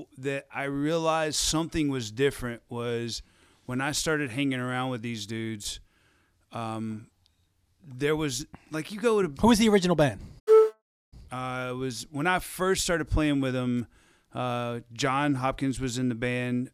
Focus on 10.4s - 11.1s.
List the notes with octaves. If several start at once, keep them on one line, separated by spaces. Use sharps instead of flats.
A4